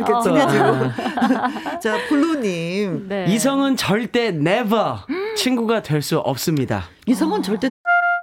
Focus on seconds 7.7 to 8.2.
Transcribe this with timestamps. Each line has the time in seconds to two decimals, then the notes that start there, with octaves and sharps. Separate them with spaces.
7.87 F5
8.01 F5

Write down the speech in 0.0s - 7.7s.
이렇게 어. 친해지고. 자 블루님. 네. 이성은 절대 never 친구가 될수 없습니다. 이성은 어. 절대